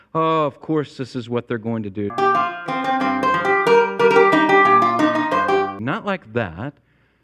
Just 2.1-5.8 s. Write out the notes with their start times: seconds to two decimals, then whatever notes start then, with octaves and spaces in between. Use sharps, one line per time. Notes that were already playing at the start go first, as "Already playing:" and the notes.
Already playing: A#2
2.18 G4
2.35 F3 F4
2.68 F3 C4
2.84 C4
3.00 G2 C4
3.23 C5
3.34 F3
3.45 G4
3.67 G3 A#4
3.99 G3 A#4
4.11 A#4
4.16 G4
4.32 G3 D#4
4.49 G4
4.65 A#2 G4
4.82 F4
4.99 F3 D#4
5.15 D#4
5.31 G2 C5
5.48 G4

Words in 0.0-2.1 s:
oh, of course, this is what they're going to do.